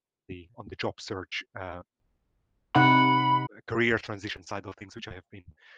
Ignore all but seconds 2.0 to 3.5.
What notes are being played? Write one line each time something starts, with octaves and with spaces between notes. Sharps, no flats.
C3 D#4 F#5 B5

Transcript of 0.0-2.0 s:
the on the job search, uh,